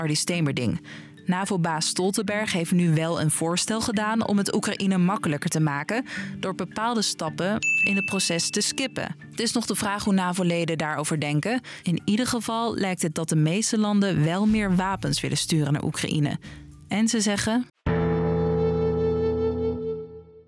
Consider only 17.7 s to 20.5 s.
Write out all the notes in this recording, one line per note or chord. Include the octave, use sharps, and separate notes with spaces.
E2 A#2 E3 A4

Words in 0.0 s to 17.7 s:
Ardy Stemerding. NAVO-baas Stoltenberg heeft nu wel een voorstel gedaan om het Oekraïne makkelijker te maken door bepaalde stappen in het proces te skippen. Het is nog de vraag hoe NAVO-leden daarover denken. In ieder geval lijkt het dat de meeste landen wel meer wapens willen sturen naar Oekraïne. En ze zeggen